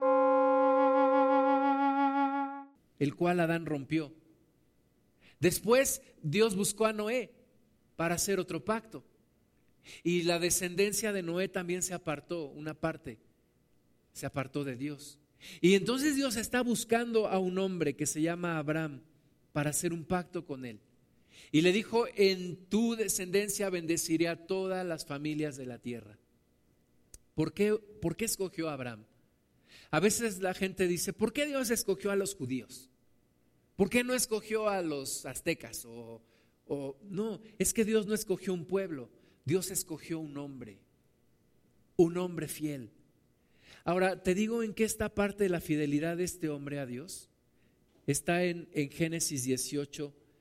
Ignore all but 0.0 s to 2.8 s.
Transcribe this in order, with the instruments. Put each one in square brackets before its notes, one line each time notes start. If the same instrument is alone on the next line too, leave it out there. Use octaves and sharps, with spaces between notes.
[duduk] C#4 [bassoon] C5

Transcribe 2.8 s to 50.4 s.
el cual Adán rompió. Después Dios buscó a Noé para hacer otro pacto. Y la descendencia de Noé también se apartó, una parte, se apartó de Dios. Y entonces Dios está buscando a un hombre que se llama Abraham para hacer un pacto con él. Y le dijo, en tu descendencia bendeciré a todas las familias de la tierra. ¿Por qué, ¿Por qué escogió a Abraham? A veces la gente dice, ¿por qué Dios escogió a los judíos? ¿Por qué no escogió a los aztecas? O, o, no, es que Dios no escogió un pueblo, Dios escogió un hombre, un hombre fiel. Ahora, te digo en qué está parte de la fidelidad de este hombre a Dios. Está en, en Génesis 18,